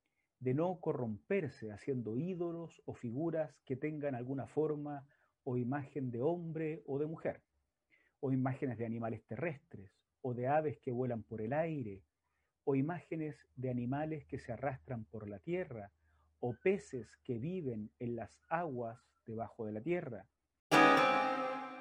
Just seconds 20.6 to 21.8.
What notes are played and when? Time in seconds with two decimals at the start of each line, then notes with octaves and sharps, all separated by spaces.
20.71 G#3 B3 C#4 D#4 G4
20.97 C4